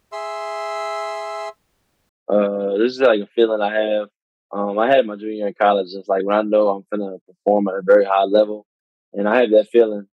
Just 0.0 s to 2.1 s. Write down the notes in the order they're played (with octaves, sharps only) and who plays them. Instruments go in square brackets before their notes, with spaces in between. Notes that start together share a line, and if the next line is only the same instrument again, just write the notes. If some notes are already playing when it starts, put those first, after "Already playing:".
[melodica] G#4 E5 C6 E6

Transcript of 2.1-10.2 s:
Uh, this is like a feeling I have. Um, I had my junior year in college. It's like when I know I'm going to perform at a very high level, and I have that feeling.